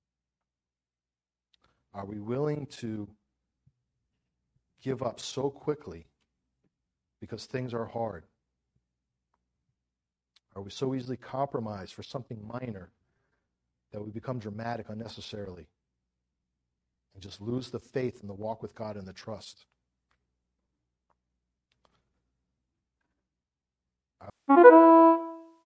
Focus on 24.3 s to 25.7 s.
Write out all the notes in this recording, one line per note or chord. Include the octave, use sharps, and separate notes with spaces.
C#4
F4
B4
E4